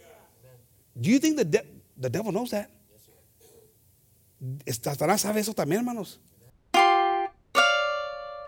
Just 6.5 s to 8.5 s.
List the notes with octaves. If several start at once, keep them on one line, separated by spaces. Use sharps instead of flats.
F4 G4 C6
C#5 D5 F5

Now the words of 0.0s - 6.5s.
Do you think the, de- the devil knows that? Satanás sabe eso también, hermanos.